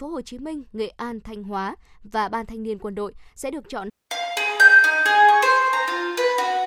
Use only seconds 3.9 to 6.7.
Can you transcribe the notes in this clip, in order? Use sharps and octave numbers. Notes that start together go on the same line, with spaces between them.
F5
G#4
G6
D#4
G#4
C#6
C5
A#5
F4
B4
F#4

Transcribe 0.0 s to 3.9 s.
phố Hồ Chí Minh, Nghệ An, Thanh Hóa và ban thanh niên quân đội sẽ được chọn